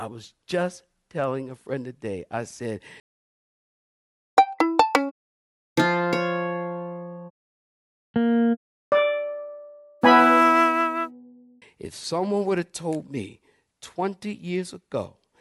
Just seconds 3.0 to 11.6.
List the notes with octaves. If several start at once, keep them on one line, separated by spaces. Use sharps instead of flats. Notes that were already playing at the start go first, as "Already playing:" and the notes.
G5
E4
A5
C#4
F3 F4
C#5
A#3
D5
B3 E4 G#5 B5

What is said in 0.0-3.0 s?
I was just telling a friend today, I said,